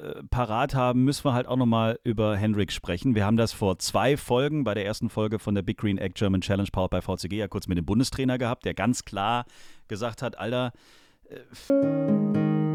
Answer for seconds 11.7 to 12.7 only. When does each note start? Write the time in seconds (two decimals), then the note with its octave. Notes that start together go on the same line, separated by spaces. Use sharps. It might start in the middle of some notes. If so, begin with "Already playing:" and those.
Already playing: C#4
11.82 D#3
12.08 G#3
12.34 D#3